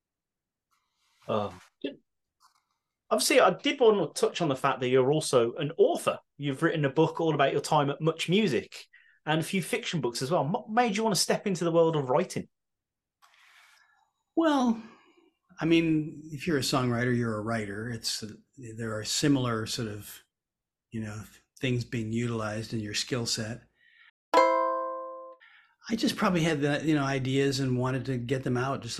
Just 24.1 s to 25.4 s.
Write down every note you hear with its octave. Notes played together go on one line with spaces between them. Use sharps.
E4 C5